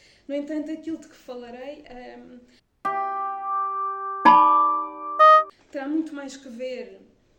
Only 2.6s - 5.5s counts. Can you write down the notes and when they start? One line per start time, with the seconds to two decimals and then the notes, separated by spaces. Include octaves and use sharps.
2.85 G4
4.25 D#4 D5 A5 B5
5.20 D#5